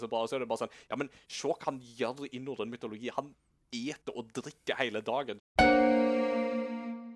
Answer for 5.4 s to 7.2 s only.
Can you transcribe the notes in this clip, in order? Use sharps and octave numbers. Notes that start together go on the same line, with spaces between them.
A#3 D4 A#4 C5 C#5 F#5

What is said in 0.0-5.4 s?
så bra. Så er det bare sånn Ja, men se hva han gjør i norrøn mytologi. Han eter og drikker hele dagen.